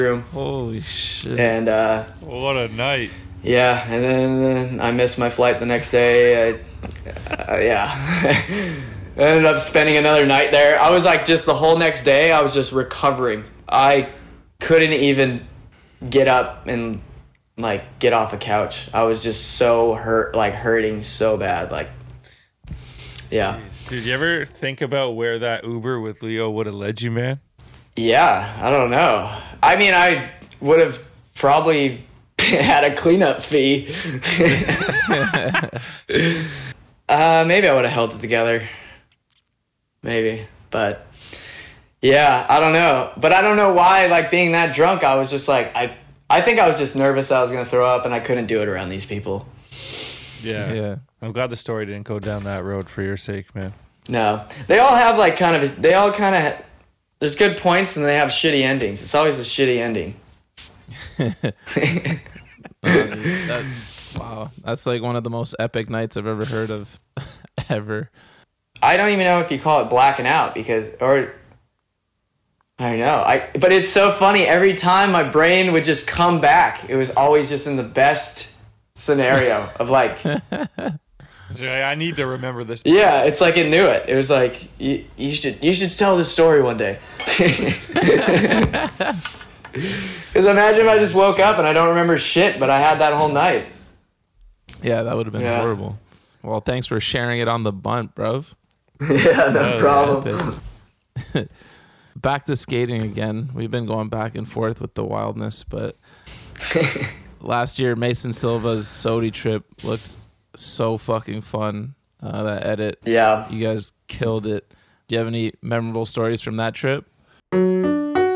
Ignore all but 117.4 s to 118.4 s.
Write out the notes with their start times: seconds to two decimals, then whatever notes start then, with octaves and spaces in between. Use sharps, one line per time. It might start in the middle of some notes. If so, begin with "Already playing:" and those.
117.52 F#3
117.84 D4
118.15 F#4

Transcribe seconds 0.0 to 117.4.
room, Holy shit. and uh, What a night. yeah, and then I missed my flight the next day. I, uh, yeah, I ended up spending another night there. I was like, just the whole next day, I was just recovering. I couldn't even get up and like get off a couch. I was just so hurt, like hurting so bad, like. Yeah. Did you ever think about where that Uber with Leo would have led you, man? Yeah, I don't know. I mean, I would have probably had a cleanup fee. uh, maybe I would have held it together. Maybe, but yeah, I don't know. But I don't know why. Like being that drunk, I was just like, I, I think I was just nervous I was gonna throw up, and I couldn't do it around these people. Yeah. yeah. I'm glad the story didn't go down that road for your sake, man. No, they all have like kind of. They all kind of. There's good points, and they have shitty endings. It's always a shitty ending. That, wow. That's like one of the most epic nights I've ever heard of ever. I don't even know if you call it blacking out because or I don't know. I but it's so funny every time my brain would just come back. It was always just in the best scenario of like So I need to remember this. yeah, it's like it knew it. It was like you, you should you should tell this story one day. Because imagine if I just woke up and I don't remember shit, but I had that whole night. Yeah, that would have been Yeah. horrible. Well, thanks for sharing it on the bunt, bruv. Yeah, no oh, problem. Back to skating again. We've been going back and forth with the wildness, but last year Mason Silva's SOTY trip looked so fucking fun. Uh, that edit, Yeah. you guys killed it. Do you have any memorable stories from that trip?